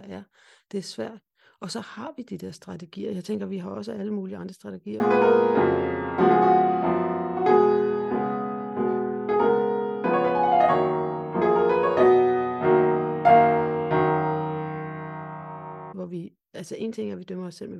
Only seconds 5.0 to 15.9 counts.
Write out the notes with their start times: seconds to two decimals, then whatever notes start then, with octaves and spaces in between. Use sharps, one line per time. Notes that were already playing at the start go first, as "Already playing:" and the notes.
Already playing: A#2 G#3 B3 G#4
5.10 B4
5.22 A#4
5.53 F2 C#3 F#3
6.18 C#3 F3 G#3 B3 F#4
6.31 G#4
6.42 F#4
6.82 F#2 F3 B3
7.37 F#4
7.46 B2 G#3 B3 G#4
8.11 C#3 G#3 B3
8.76 B2 G#3 B3
9.29 G#4
9.39 C#3 G#3 B3 A#4
10.04 C#3 F3 B3 B4
10.13 C#5
10.24 B4
10.35 G#5
10.43 F#5
10.52 F5
10.60 D#5
10.68 F#2 D#3 F#3 A#3 C#5
11.33 F#2 F3 A#3
11.42 G#4
11.56 A#4
11.69 B4
11.83 C#5
11.97 B2 F#3 B3 D#5
12.61 F#2 D#3 F#3 A#3
13.25 F#2 D#3 F#3 A#3 F5
13.90 F#2 D#3 F#3